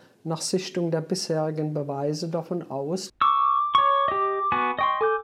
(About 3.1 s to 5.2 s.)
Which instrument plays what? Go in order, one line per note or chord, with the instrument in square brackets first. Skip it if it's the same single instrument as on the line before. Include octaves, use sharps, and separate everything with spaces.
[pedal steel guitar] C#6 E6 [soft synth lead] D6
[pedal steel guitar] C#5 C#6
G4 D#5
B3 F#4 G#5
[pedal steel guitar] D#5 G5 C6 [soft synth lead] C#6
[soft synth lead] A4 [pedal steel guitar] G#5 D6 G6